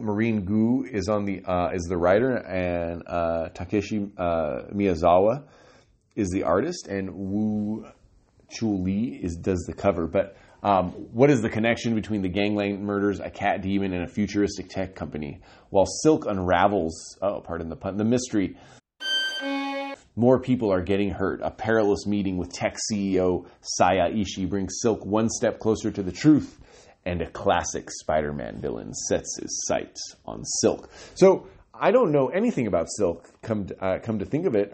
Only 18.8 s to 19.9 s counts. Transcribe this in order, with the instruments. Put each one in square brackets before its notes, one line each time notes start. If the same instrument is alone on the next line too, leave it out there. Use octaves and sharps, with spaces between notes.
[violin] G6
C#4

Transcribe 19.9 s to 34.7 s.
more people are getting hurt. A perilous meeting with tech CEO Saya Ishii brings Silk one step closer to the truth, and a classic Spider Man villain sets his sights on Silk. So, I don't know anything about Silk, come to, uh, come to think of it.